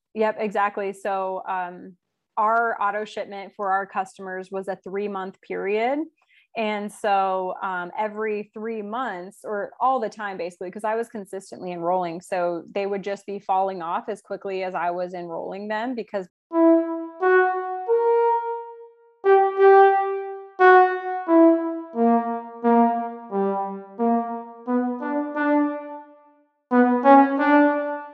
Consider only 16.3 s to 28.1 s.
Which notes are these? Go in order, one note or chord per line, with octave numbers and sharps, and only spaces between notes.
E4
F#4
A#4
G4
G4
F#4
E4
A#3
A#3
G3
A#3
B3
D4
D4
B3
C#4
D4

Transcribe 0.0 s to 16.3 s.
Yep. Exactly. So, um, our auto shipment for our customers was a three month period. And so, um, every three months or all the time, basically, because I was consistently enrolling. So they would just be falling off as quickly as I was enrolling them because